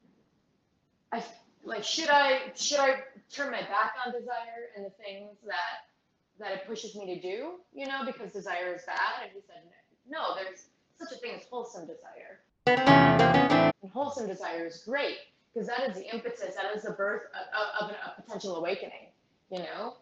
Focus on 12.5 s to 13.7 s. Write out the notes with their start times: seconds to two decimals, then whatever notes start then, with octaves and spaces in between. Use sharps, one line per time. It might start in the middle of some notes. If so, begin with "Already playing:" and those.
12.67 B3
12.77 C4
12.86 E2 C3 F3 A3 C#4
13.19 A#3 C4
13.34 B3 C#4
13.50 A2 E3 A3 C4 D4